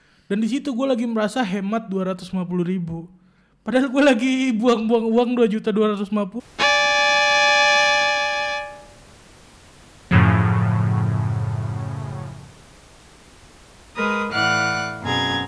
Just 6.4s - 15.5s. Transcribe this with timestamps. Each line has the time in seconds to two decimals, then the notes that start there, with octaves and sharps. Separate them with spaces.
6.59 D5 G#5
10.11 F#2 A2 C#3 F3
13.96 G#3 A#4 B4 D#6
14.32 A2 E3 D5 F5 F#5 F#6
15.02 F#2 B2 C4 G#4 A#5 G#6